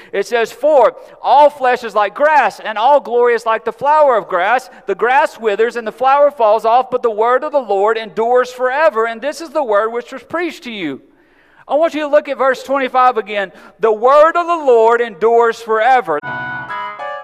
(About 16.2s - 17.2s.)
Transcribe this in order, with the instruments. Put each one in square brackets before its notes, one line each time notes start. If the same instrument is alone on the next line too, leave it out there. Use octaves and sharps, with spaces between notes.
[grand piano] F#1 B1 [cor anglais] F#5 [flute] B5
[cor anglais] G#3 [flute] B5 [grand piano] E6 G#6
[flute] C#5 [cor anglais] D5 [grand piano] F#5 G#5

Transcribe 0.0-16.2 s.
It says, For all flesh is like grass, and all glory is like the flower of grass. The grass withers and the flower falls off, but the word of the Lord endures forever. And this is the word which was preached to you. I want you to look at verse 25 again. The word of the Lord endures forever.